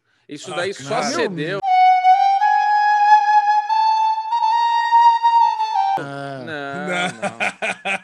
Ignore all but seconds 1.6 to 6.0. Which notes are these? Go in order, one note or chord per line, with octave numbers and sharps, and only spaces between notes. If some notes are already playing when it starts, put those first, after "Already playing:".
G5
F#5
F#5
G5
G#5
A5
A#5
A5
A#5
A#5
A5
A5
G5